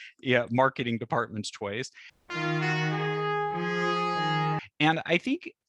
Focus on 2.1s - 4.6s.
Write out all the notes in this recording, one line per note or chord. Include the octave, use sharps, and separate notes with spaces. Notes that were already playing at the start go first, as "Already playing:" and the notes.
D#3 F4
F#4
G#4
F3 G#4
D#3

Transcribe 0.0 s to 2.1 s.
yeah, marketing department's choice.